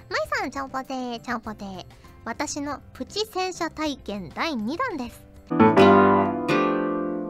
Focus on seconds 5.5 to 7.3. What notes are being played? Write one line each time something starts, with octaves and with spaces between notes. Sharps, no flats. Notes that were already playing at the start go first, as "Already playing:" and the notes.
Already playing: E3 B3 D4
A2 A3
G2 E3 G3 B3 F4
F3 A3 D4 G4